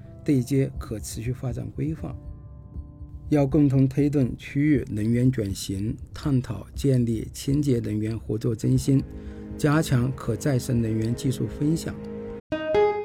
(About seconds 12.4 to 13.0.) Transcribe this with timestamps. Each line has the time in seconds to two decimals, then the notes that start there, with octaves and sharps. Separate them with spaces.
12.52 D#4
12.75 G#4